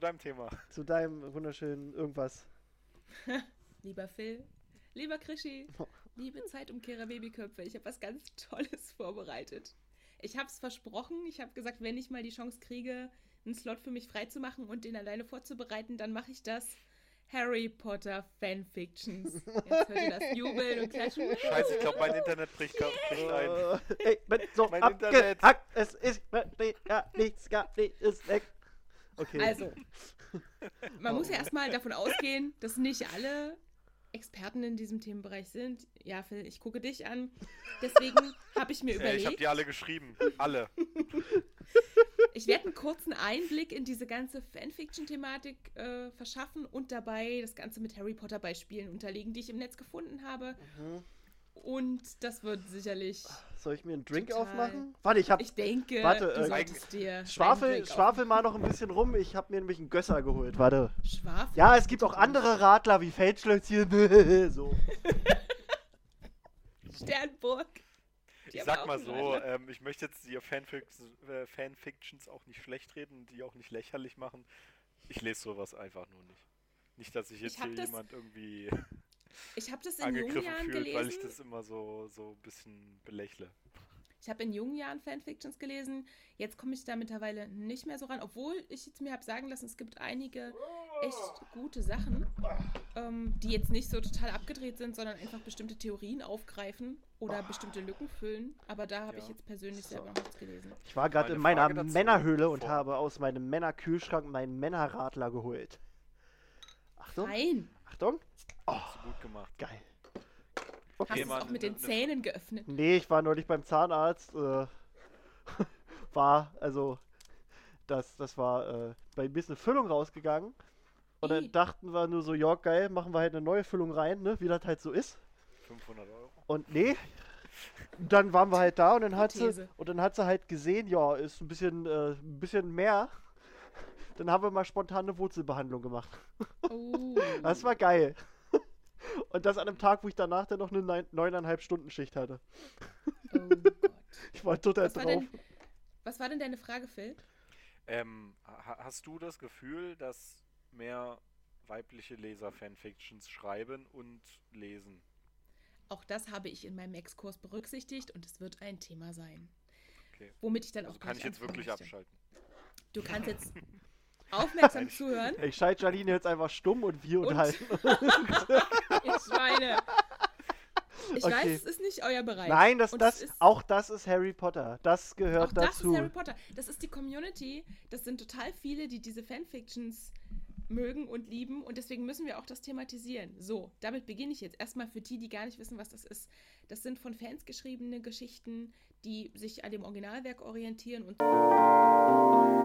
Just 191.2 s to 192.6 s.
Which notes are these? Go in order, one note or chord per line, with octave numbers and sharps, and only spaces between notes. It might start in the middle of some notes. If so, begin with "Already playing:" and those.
Already playing: D3 A#3 A#4 C5 D5
A#2
G4
A#2 F4
A#3
C3
A#3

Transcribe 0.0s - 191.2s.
deinem Thema. zu deinem wunderschönen irgendwas. Lieber Phil, lieber Krischi, liebe Zeitumkehrer Babyköpfe, ich habe was ganz Tolles vorbereitet. Ich habe es versprochen. Ich habe gesagt, wenn ich mal die Chance kriege, einen Slot für mich freizumachen und den alleine vorzubereiten, dann mache ich das. Harry Potter Fanfictions. Jetzt hört ihr das Jubeln und Klatschen. Scheiße, ich glaube, mein Internet bricht, bricht ein. Äh, ey, mit so Mein abgehackt. Es ist ja, nichts, gar nichts ist weg. Okay. Also, man muss ja erstmal davon ausgehen, dass nicht alle Experten in diesem Themenbereich sind. Ja, Phil, ich gucke dich an. Deswegen habe ich mir Äh, ich habe überlegt, die alle geschrieben. Alle. Ich werde einen kurzen Einblick in diese ganze Fanfiction-Thematik äh, verschaffen und dabei das Ganze mit Harry Potter-Beispielen unterlegen, die ich im Netz gefunden habe. Mhm. Und das wird sicherlich, Soll ich mir einen Drink Total. aufmachen? Warte, ich hab ich denke, Warte, du äh, solltest dir Schwafel, Schwafel mal noch ein bisschen rum. Ich habe mir nämlich einen Gösser geholt. Warte. Schwafel? Ja, es gibt auch andere Radler wie Feldschlösschen. so. Sternburg. Die Ich sag mal so, ähm, ich möchte jetzt die Fanfics, äh, Fanfictions auch nicht schlecht reden und die auch nicht lächerlich machen. Ich lese sowas einfach nur nicht. Nicht, dass ich jetzt Ich hier das jemand irgendwie Ich habe das in angegriffen fühlt, gelesen. weil ich das immer so, so ein bisschen belächle. Ich habe in jungen Jahren Fanfictions gelesen. Jetzt komme ich da mittlerweile nicht mehr so ran, obwohl ich jetzt mir habe sagen lassen, es gibt einige echt gute Sachen, ähm, die jetzt nicht so total abgedreht sind, sondern einfach bestimmte Theorien aufgreifen oder bestimmte Lücken füllen. Aber da habe ich Ja. jetzt persönlich selber noch nichts gelesen. Ich war gerade in meiner Männerhöhle und vor- habe aus meinem Männerkühlschrank meinen Männerradler geholt. Achtung, Nein, Achtung. Hast du gut gemacht. Geil. Hast du es auch mit ne- den ne- Zähnen geöffnet. Nee, ich war neulich beim Zahnarzt. Äh, war, also, das, das war, äh, bei mir ist eine Füllung rausgegangen. Und dann dachten wir nur so, ja, geil, machen wir halt eine neue Füllung rein, ne, wie das halt so ist. 500 Euro. Und nee, dann waren wir halt da und dann hat sie, und dann hat sie halt gesehen, ja, ist ein bisschen, äh, ein bisschen mehr. Dann haben wir mal spontan eine Wurzelbehandlung gemacht. Oh. Das war geil. Und das an einem Tag, wo ich danach dann noch eine neun- neuneinhalb Stunden Schicht hatte. oh Gott. Ich war total Was war, drauf. denn, was war denn deine Frage, Phil? Ähm, ha hast du das Gefühl, dass mehr weibliche Leser Fanfictions schreiben und lesen? Auch das habe ich in meinem Exkurs berücksichtigt und es wird ein Thema sein. Okay. Womit ich dann auch Also kann gleich ich jetzt wirklich möchte. abschalten? Du kannst jetzt aufmerksam zuhören. Ich schalte Janine jetzt einfach stumm und wir Und- unterhalten. Ihr Schweine. Ich Okay. weiß, es ist nicht euer Bereich. Nein, das, Und das, ist, auch das ist Harry Potter. Das gehört auch das dazu. ist Harry Potter. Das ist die Community. Das sind total viele, die diese Fanfictions mögen und lieben und deswegen müssen wir auch das thematisieren. So, damit beginne ich jetzt. Erstmal für die, die gar nicht wissen, was das ist. Das sind von Fans geschriebene Geschichten, die sich an dem Originalwerk orientieren und